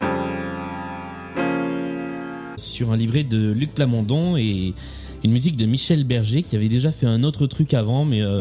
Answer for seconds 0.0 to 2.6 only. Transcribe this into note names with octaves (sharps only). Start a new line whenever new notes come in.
F2 C#3 G3 C4
C#3 F3 A#3 C#4